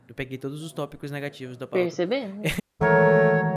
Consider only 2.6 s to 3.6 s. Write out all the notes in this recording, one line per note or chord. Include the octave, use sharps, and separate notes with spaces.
D#3 E3 F#3 G#3 A3 A#4 C#5